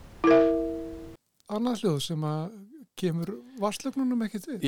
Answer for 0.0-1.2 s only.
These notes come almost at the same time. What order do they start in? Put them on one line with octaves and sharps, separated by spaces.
E4 A#4 E5